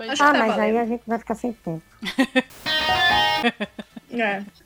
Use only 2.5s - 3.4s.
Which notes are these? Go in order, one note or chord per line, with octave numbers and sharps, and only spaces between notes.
D#4
D#4
F#5
F4
D#4 G#5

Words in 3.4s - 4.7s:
É.